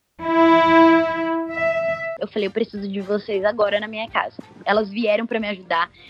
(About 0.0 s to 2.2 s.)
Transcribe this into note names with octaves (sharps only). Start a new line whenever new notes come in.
E4
E5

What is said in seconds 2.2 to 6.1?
Eu falei, eu preciso de vocês agora na minha casa. Elas vieram pra me ajudar.